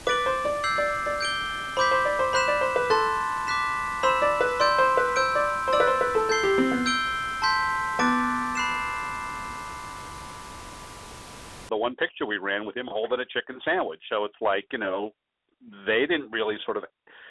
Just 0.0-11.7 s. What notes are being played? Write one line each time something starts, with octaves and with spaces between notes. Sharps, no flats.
B4 D6 A6 D7 F#7
C5
D5
E6 G6 C7 F#7
D5
D5
G6 D7 G7
C5 B5 D6 G6 B6
C5
D5
C5
C5 B5 F#6 B6 E7
D5
C5
B4
A4 A5 C6 F#6 A6
D6 F#6 B6 E7
C5 B5 E6 B6 E7
D5
B4
D5 C6 E6 G6 D7
C5
B4
C5 E6 G6 D7
D5
C5
D5 E6 A6 D7 F#7
B4
C5
B4
A4
A4 G6 C7 G7
G4
C4
B3
E6 G6 D7 G7
A5 C6 G6 B6
B3 A5 D6 A6 D7
B5 F#6 C7 E7